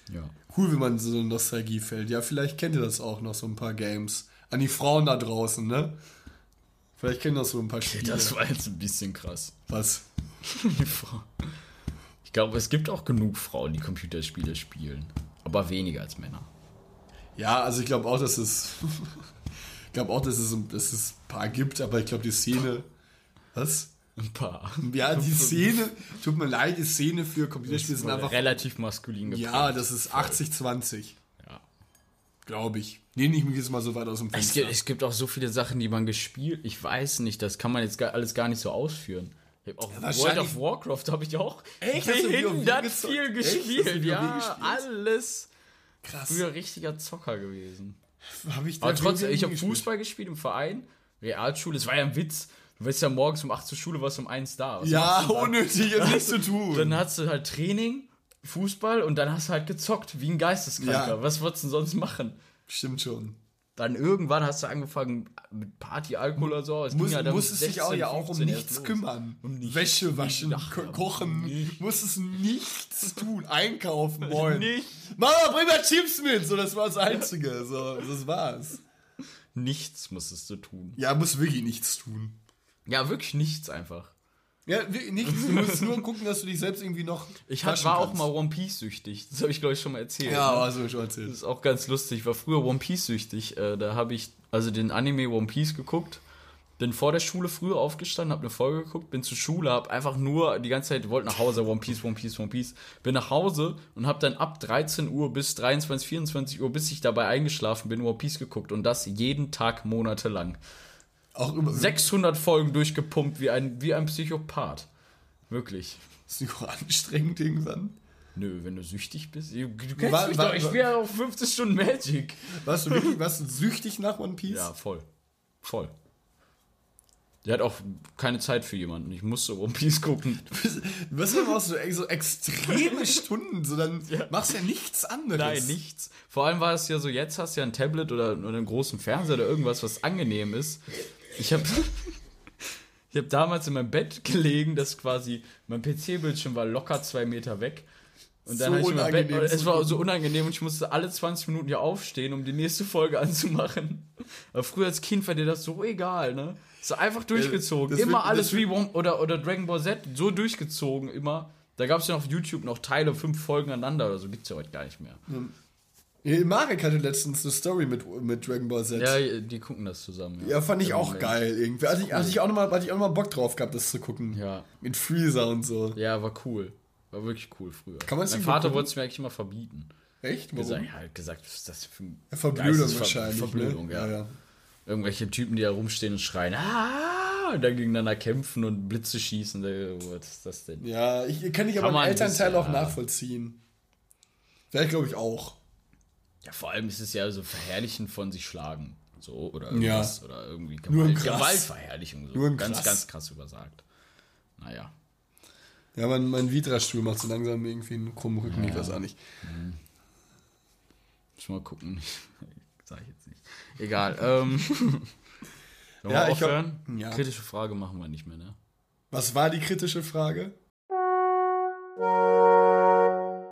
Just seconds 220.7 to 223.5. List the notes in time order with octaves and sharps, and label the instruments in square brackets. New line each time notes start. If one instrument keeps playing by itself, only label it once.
[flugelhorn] F#4
[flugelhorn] F#3 [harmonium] A#4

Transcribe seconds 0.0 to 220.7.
Ja. Cool, wenn man so eine Nostalgie fällt. Ja, vielleicht kennt ihr das auch noch, so ein paar Games. An die Frauen da draußen, ne? Vielleicht kennt ihr das so ein paar Spiele. Das war jetzt ein bisschen krass. Was? Die Frau. Ich glaube, es gibt auch genug Frauen, die Computerspiele spielen. Aber weniger als Männer. Ja, also ich glaube auch, dass es. ich glaube auch, dass es, dass es ein paar gibt, aber ich glaube, die Szene. Was? Ein paar. Ja, die Szene, tut mir leid, die Szene für Computerspiele sind einfach. relativ maskulin geprägt. Ja, das ist 80-20, Ja. glaube ich. Lehne ich mich jetzt mal so weit aus dem Es Fenster. gibt, es gibt auch so viele Sachen, die man gespielt. Ich weiß nicht, das kann man jetzt gar, alles gar nicht so ausführen. Auch World of Warcraft habe ich auch Echt? Behindert viel gespielt. Ja, gespielt? alles. Krass. Früher richtiger Zocker gewesen. Hab ich Aber da trotzdem, WoW ich habe? Fußball gespielt im Verein, Realschule. Es war ja ein Witz. Du weißt ja morgens um 8 zur Schule, warst um 1 da. Was Ja, unnötig und nichts zu tun. Dann hast du halt Training, Fußball und dann hast du halt gezockt, wie ein Geisteskranker. Ja. Was würdest du denn sonst machen? Stimmt schon. Dann irgendwann hast du angefangen mit Party, Alkohol oder so. Es Muss, ja musstest dich auch 16, ja auch um 15 erst nichts kümmern. Um nichts. Wäsche waschen, Ach, ko kochen, nicht. musstest nichts tun, einkaufen wollen. Nicht. Mama, bring mal Chips mit. So, das war das Einzige. So, das war's. Nichts musstest du tun. Ja, muss wirklich nichts tun. Ja, wirklich nichts einfach. Ja, nichts. Du musst nur gucken, dass du dich selbst irgendwie noch. Ich hab, war auch kannst. mal One Piece süchtig. Das habe ich, glaube ich, schon mal erzählt. Ja, ne? also schon Das erzählt. ist auch ganz lustig. Ich war früher One Piece süchtig. Äh, da habe ich also den Anime One Piece geguckt. Bin vor der Schule früher aufgestanden, habe eine Folge geguckt, bin zur Schule, habe einfach nur die ganze Zeit wollte nach Hause One Piece, One Piece, One Piece. Bin nach Hause und habe dann ab 13 Uhr bis 23, 24 Uhr, bis ich dabei eingeschlafen bin, One Piece geguckt und das jeden Tag monatelang. Auch immer. 600 Folgen durchgepumpt wie ein wie ein Psychopath. Wirklich. Ist nicht auch anstrengend irgendwann? Nö, wenn du süchtig bist. Du, kennst War- mich war- doch, ich ja auch 15 Stunden Magic. Warst du wirklich, warst du süchtig nach One Piece? Ja, voll. Voll. Der hat auch keine Zeit für jemanden. Ich musste One Piece gucken. Du bist immer auch so, so extreme Stunden, so dann machst ja nichts anderes. Nein, nichts. Vor allem war es ja so, jetzt hast du ja ein Tablet oder, oder einen großen Fernseher oder irgendwas, was angenehm ist. Ich habe ich hab damals in meinem Bett gelegen, das quasi, mein PC-Bildschirm war locker zwei Meter weg. Und dann So ich meinem Bett, es war so unangenehm und ich musste alle 20 Minuten hier aufstehen, um die nächste Folge anzumachen. Aber früher als Kind war dir das so egal, ne? So einfach durchgezogen. das immer wird- alles wie oder, oder Dragon Ball Z, so durchgezogen, immer. Da gab es ja auf YouTube noch Teile, fünf Folgen aneinander oder so, gibt's ja heute gar nicht mehr. Ja, Marek hatte letztens eine Story mit, mit Dragon Ball Z. Ja, die gucken das zusammen. Ja, fand ich auch geil irgendwie. Hatte ich, hatte ich auch nochmal, hatte ich auch noch mal Bock drauf gehabt, das zu gucken. Ja. Mit Freezer und so. Ja, war cool. War wirklich cool früher. Kann mein Vater wollte es mir eigentlich immer verbieten. Echt? Warum? Gesagt, er hat gesagt, was ist das für ein Ja, Verblödung Geistesver- wahrscheinlich. Verblödung, ne? ja. Irgendwelche Typen, die da rumstehen und schreien, ah, Ja, und dann gegeneinander kämpfen und Blitze schießen. Was ist das denn? Ja, ich kann ich aber Kann man einen ein Elternteil auch ja. nachvollziehen. Wäre glaube ich auch. Ja, vor allem ist es ja so Verherrlichen von sich schlagen. So, oder Ja. irgendwas. Oder irgendwie Nur Gewalt. Gewaltverherrlichung. So. Nur ganz, krass. ganz krass übersagt. Naja. Ja, mein, mein Vitra-Stuhl macht so langsam irgendwie einen krummen Rücken, ich weiß auch nicht. Muss mal gucken. Sag ich jetzt nicht. Egal. Ähm, Ja, wir ich hab- ja. Kritische Frage machen wir nicht mehr, ne? Was war die kritische Frage?